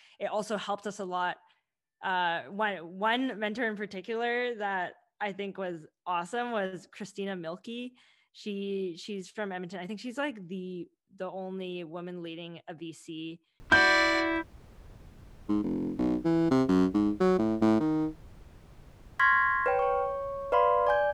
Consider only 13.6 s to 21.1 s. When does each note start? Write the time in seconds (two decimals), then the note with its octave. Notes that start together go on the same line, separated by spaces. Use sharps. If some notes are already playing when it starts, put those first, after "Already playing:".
13.72 E4 F#4 D5 G6
15.49 G#2
15.64 F1
15.99 B1
16.25 E3
16.51 C3
16.69 F#2
16.94 G#2
17.21 F#3
17.39 A2
17.62 A2
17.80 D#3
19.19 C6 C#6 F6 G#6 A#6 B6
19.66 B4 C#5 G5
19.79 C#5 C#6
20.52 B4 D5 F5 B5 C6
20.87 D5 G#5 G6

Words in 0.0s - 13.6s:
it also helped us a lot. Uh, one, one mentor in particular that I think was awesome was Christina Milky. She she's from Edmonton. I think she's like the the only woman leading a VC